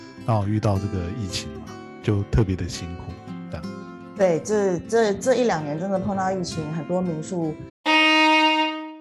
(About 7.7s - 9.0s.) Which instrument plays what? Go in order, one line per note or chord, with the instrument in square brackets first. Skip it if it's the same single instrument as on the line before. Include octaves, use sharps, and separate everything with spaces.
[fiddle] D#4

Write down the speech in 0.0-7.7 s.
刚好遇到这个疫情嘛，就特别的辛苦。这样，对，这这这一两年真的碰到疫情，很多民宿